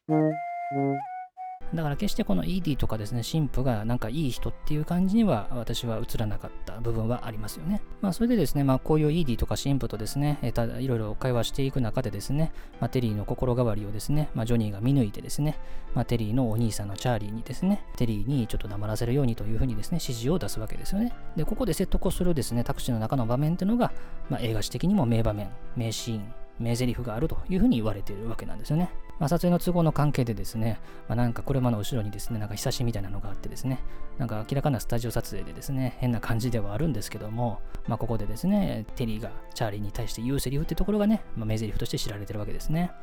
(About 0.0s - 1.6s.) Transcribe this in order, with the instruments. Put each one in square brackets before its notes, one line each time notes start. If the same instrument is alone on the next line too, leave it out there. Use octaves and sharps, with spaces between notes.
[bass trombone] D#3 [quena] F5
[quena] D#5
F5
[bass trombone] C#3
[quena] G#5
F#5
F#5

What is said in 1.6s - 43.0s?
だから決してこの ED とかですね、神父がなんかいい人っていう感じには私は映らなかった部分はありますよね。まあ、それでですね、まあ、こういう ED とか神父とですね、えたいろいろ会話していく中でですね、まあ、テリーの心変わりをですね、まあ、ジョニーが見抜いてですね、まあ、テリーのお兄さんのチャーリーにですね、テリーにちょっと黙らせるようにというふうにですね、指示を出すわけですよね。で、ここで説得をするですね、タクシーの中の場面っていうのが、ま、映画史的にも名場面、名シーン、名台詞があるというふうに言われているわけなんですよね。まあ、撮影の都合の関係でですね、まあ、なんか車の後ろにですね、なんかひさしみたいなのがあってですね、なんか明らかなスタジオ撮影でですね、変な感じではあるんですけども、まあ、ここでですね、テリーがチャーリーに対して言うセリフってところがね、まあ、名台詞として知られてるわけですね。